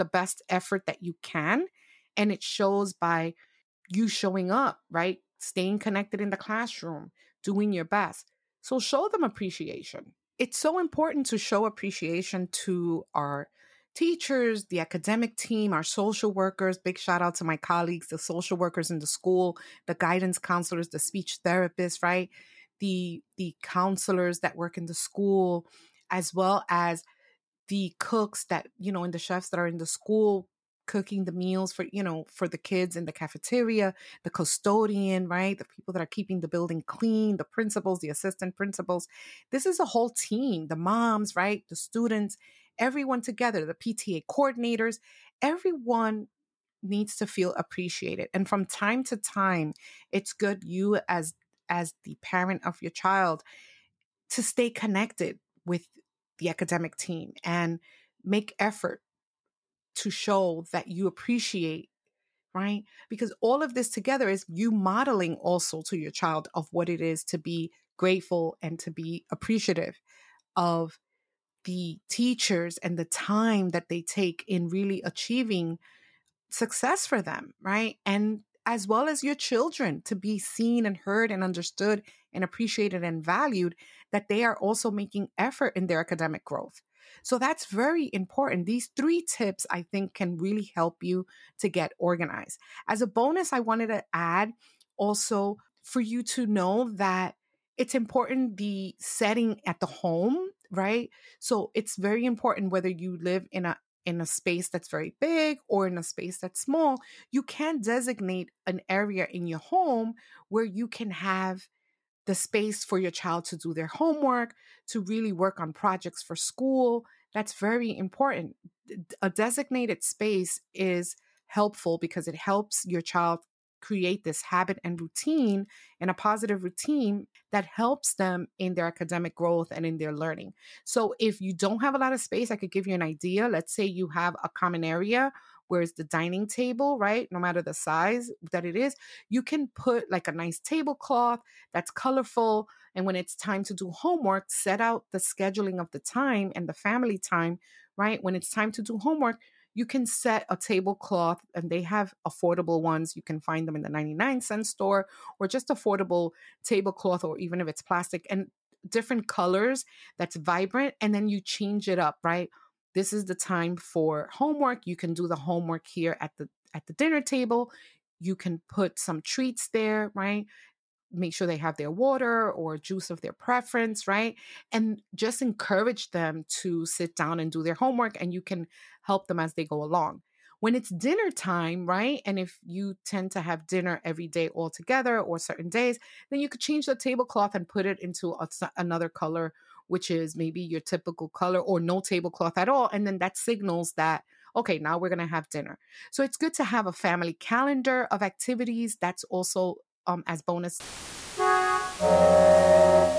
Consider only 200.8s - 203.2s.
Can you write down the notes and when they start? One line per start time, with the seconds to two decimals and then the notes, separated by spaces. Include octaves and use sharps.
201.39 F#4 G#4
202.00 F2 F#3 D#5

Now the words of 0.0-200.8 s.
best effort that you can. And it shows by you showing up, right? Staying connected in the classroom, doing your best. So show them appreciation. It's so important to show appreciation to our teachers, the academic team, our social workers. Big shout out to my colleagues, the social workers in the school, the guidance counselors, the speech therapists, right? The, the counselors that work in the school, as well as the cooks that, you know, and the chefs that are in the school cooking the meals for, you know, for the kids in the cafeteria, the custodian, right? The people that are keeping the building clean, the principals, the assistant principals. This is a whole team, the moms, right? The students, everyone together, the PTA coordinators, everyone needs to feel appreciated. And from time to time, it's good you as as the parent of your child to stay connected with the academic team and make effort to show that you appreciate, right? Because all of this together is you modeling also to your child of what it is to be grateful and to be appreciative of the teachers and the time that they take in really achieving success for them, right? And as well as your children to be seen and heard and understood and appreciated and valued, that they are also making effort in their academic growth. So that's very important. These three tips I think can really help you to get organized. As a bonus, I wanted to add also for you to know that it's important the setting at the home, right? So it's very important whether you live in a in a space that's very big or in a space that's small, you can designate an area in your home where you can have the space for your child to do their homework, to really work on projects for school. That's very important. A designated space is helpful because it helps your child create this habit and routine and a positive routine that helps them in their academic growth and in their learning. So if you don't have a lot of space, I could give you an idea. Let's say you have a common area where it's the dining table, right? No matter the size that it is, you can put like a nice tablecloth that's colorful. And when it's time to do homework, set out the scheduling of the time and the family time, right? When it's time to do homework, you can set a tablecloth and they have affordable ones. You can find them in the 99 cent store or just affordable tablecloth or even if it's plastic and different colors that's vibrant. And then you change it up, right? This is the time for homework. You can do the homework here at the at the dinner table. You can put some treats there, right? Make sure they have their water or juice of their preference, right? And just encourage them to sit down and do their homework and you can help them as they go along. When it's dinner time, right? And if you tend to have dinner every day all together or certain days, then you could change the tablecloth and put it into a, another color, which is maybe your typical color or no tablecloth at all. And then that signals that, okay, now we're going to have dinner. So it's good to have a family calendar of activities. That's also um, as bonus